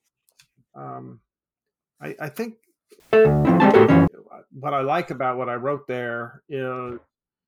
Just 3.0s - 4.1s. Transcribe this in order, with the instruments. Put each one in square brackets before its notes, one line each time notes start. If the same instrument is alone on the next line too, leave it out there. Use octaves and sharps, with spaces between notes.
[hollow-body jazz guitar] A4 E5
D2
F3 C4 E4
G3 G#3 C4 A5
A2 F#4 G4 A4 A#4
F#2 E3 F3 C#4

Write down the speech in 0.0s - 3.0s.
Um, I, I think